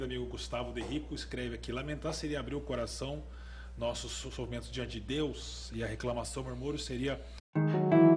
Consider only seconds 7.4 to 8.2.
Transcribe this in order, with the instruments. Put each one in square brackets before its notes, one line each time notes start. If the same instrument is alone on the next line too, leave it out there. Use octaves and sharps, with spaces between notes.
[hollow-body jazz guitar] D#3 [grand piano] G#3
[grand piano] F#3
[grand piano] E3 [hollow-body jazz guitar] E4